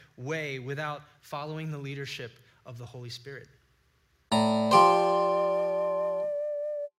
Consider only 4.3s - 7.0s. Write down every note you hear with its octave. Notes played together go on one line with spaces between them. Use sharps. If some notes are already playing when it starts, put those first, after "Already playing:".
A2 D5 A#5
F3 G4 C5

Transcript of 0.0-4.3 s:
way without following the leadership of the Holy Spirit?